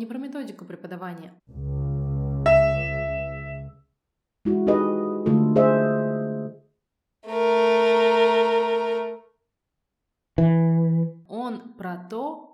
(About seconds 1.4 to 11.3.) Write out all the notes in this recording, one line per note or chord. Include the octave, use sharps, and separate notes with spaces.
C#2
E5
G#3 E4 F#4
D#4 G4 G#4 B4 D#5
D3 A3 F4 A4
G#4 C5 D#5 E5
A3 A#4
E3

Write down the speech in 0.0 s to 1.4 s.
про методику преподавания.